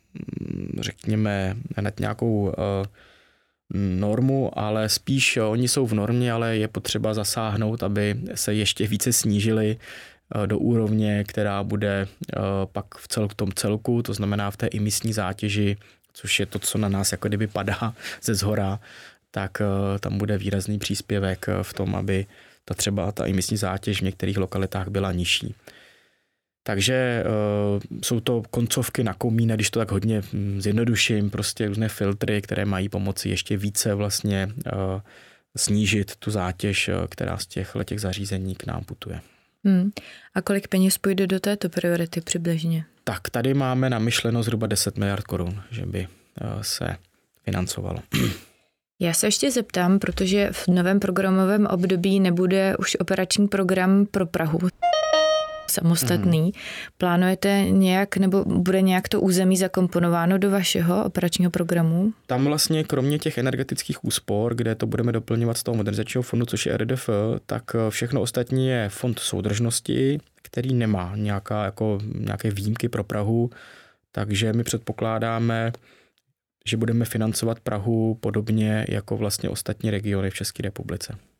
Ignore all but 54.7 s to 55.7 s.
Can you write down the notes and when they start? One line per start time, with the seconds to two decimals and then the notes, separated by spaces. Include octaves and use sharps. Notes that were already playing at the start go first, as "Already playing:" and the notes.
54.83 F5
54.93 D#5
55.03 D#5
55.13 D#5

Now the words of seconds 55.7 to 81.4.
samostatný. Mm. Plánujete nějak, nebo bude nějak to území zakomponováno do vašeho operačního programu? Tam vlastně kromě těch energetických úspor, kde to budeme doplňovat z toho modernizačního fondu, což je RDF, tak všechno ostatní je fond soudržnosti, který nemá nějaká, jako, nějaké výjimky pro Prahu, takže my předpokládáme, že budeme financovat Prahu podobně jako vlastně ostatní regiony v České republice.